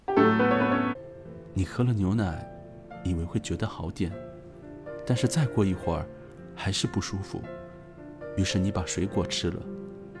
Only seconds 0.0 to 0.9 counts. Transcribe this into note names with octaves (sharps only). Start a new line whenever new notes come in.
G4
A2 F#3 A3 A4
B3 B4
C#5
B3 B4
C#4 C#5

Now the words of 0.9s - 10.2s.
你喝了牛奶，以为会觉得好点，但是再过一会儿，还是不舒服，于是你把水果吃了。